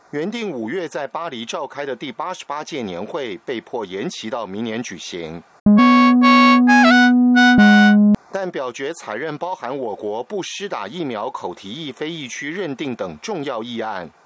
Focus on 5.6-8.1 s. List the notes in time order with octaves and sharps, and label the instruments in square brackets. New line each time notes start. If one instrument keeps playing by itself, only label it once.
[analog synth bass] G#3
[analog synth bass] B3 [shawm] C#5
[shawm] C#5
G#5
E5
F#5
F#5
[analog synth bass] G#3 [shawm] F#5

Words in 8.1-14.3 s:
但表决采认包含我国不施打疫苗口蹄疫非疫区认定等重要议案，